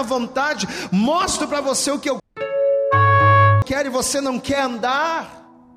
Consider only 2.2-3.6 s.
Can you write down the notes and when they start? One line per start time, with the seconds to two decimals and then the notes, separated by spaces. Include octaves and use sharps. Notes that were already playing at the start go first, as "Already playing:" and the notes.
2.36 A4 C#5
2.92 G#2 C#5 F#5
3.20 G#2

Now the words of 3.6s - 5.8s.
quero e você não quer andar.